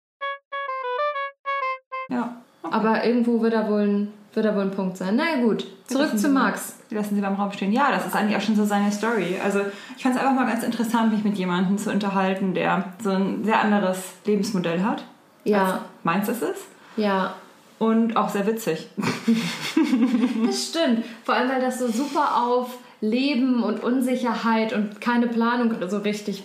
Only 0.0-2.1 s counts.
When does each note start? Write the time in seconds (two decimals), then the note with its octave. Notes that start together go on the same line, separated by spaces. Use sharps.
0.22 C#5
0.53 C#5
0.68 C5
0.83 B4
0.98 D5
1.15 C#5
1.46 C#5
1.62 C5
1.93 C5